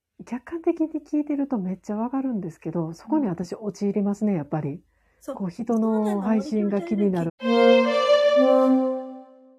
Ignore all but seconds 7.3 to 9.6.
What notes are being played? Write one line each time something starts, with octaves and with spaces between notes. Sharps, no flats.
A#3 C5
D5
C4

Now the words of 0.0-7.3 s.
う、客観的に聞いてるとめっちゃわかるんですけど、そこに私陥りますね、やっぱり。そう。こう人の配信が気になる。